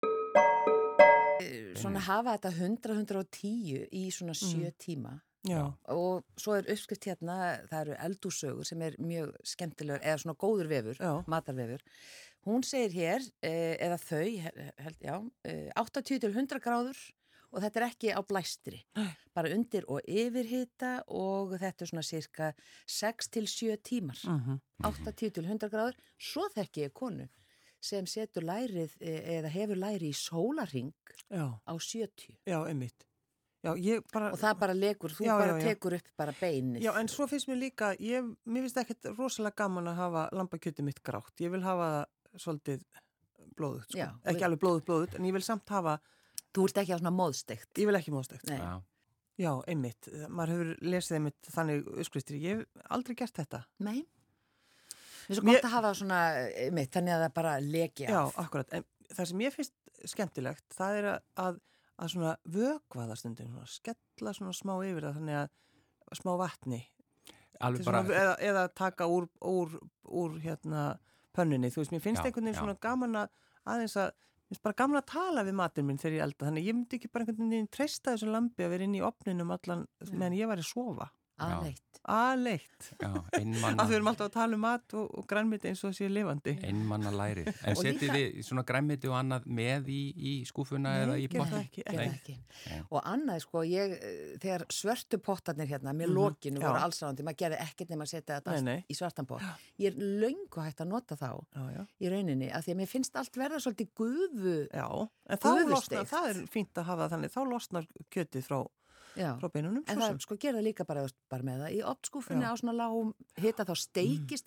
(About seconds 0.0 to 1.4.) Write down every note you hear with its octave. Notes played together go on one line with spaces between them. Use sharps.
A4
D5 F#5 A#5 C#6
A4
D5 F#5 A#5 C#6